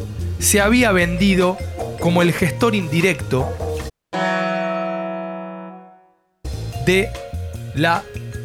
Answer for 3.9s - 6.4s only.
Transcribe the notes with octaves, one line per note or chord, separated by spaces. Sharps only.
E3 F#3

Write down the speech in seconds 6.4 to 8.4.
de la